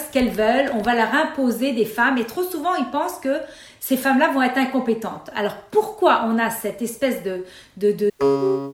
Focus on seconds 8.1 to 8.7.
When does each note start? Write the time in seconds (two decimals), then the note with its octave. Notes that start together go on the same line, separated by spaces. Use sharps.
8.21 C#3 G#4
8.41 G4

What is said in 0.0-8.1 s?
ce qu'elles veulent, on va leur imposer des femmes et trop souvent ils pensent que ces femmes-là vont être incompétentes. Alors pourquoi on a cette espèce de, de, de,